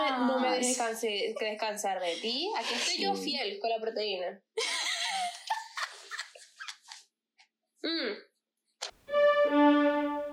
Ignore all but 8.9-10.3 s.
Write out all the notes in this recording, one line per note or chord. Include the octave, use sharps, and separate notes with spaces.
D5
D4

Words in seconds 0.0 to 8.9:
me, no me Ah, dejé descanse- que descansar de ti. Aquí estoy yo fiel con la proteína. Mm.